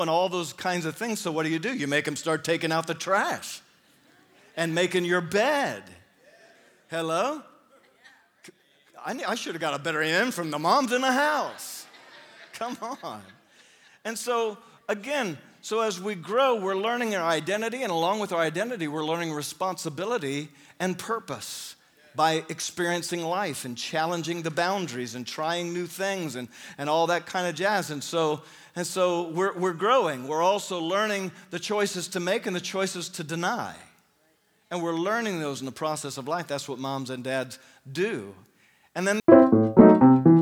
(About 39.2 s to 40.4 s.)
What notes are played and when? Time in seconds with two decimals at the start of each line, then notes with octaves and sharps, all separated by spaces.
39.28 C4 E4
39.52 A2
39.77 F#3 A3 D#4
40.01 C3
40.26 E3